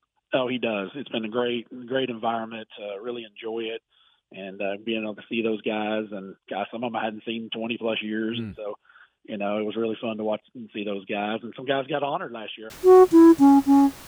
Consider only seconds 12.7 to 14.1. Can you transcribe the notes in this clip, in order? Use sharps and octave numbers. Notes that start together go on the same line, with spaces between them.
F#4
E4
C#4
C#4